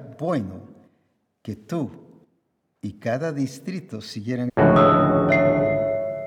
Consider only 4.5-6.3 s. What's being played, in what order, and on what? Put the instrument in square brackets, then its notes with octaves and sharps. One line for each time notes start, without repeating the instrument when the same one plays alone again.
[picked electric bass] G#1 D3 F3 [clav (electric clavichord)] C#2 A2 F#4
[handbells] D#6 E6
C#5 E5 C7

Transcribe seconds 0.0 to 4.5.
bueno que tú y cada distrito siguieran